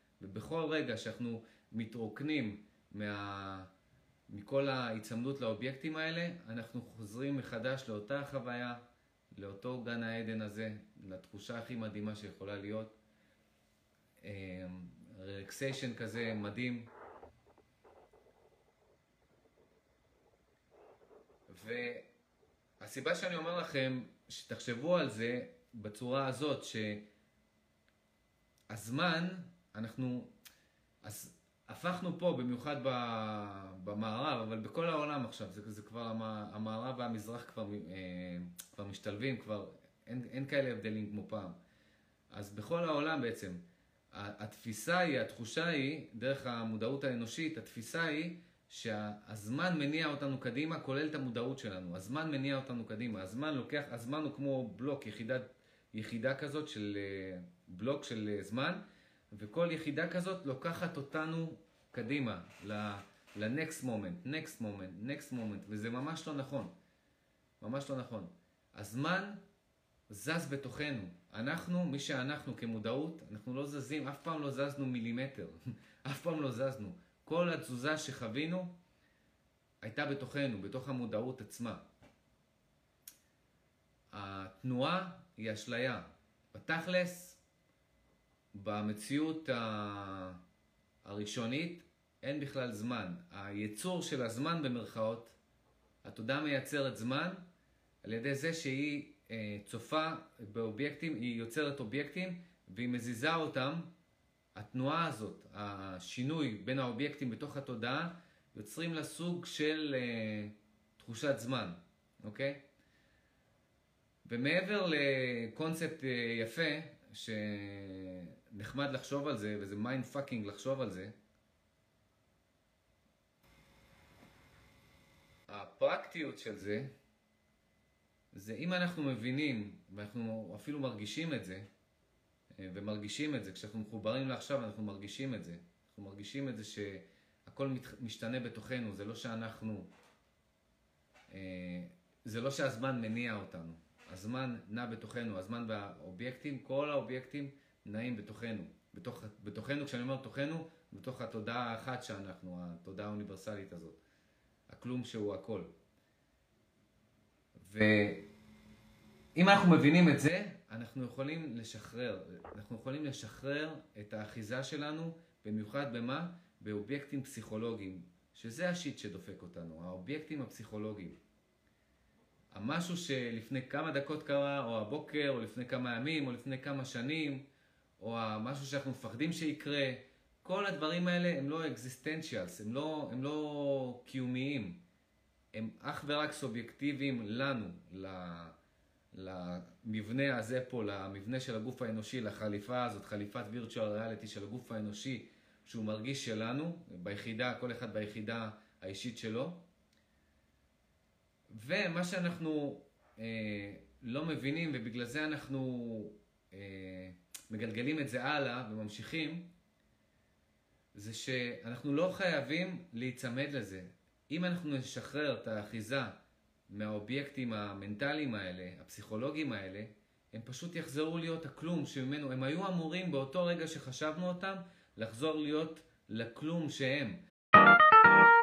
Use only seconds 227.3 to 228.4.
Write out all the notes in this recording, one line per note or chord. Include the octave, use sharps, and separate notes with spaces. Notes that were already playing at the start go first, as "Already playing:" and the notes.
E3 G3 A#3 D4 D#5
F5
D#5
A4
E3 G3 A#3 D4 A#4